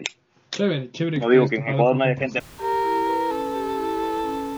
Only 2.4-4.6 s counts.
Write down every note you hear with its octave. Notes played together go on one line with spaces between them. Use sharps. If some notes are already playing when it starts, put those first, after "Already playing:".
G4 A#4
E4
B4
C#4 A4
G4
E4
B4
C#4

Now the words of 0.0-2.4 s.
ahí. Chévere, chévere. No digo que en Ecuador no hay gente